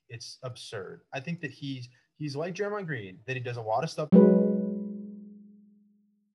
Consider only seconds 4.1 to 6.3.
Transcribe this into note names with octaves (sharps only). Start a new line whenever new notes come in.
F#3 G#3 B4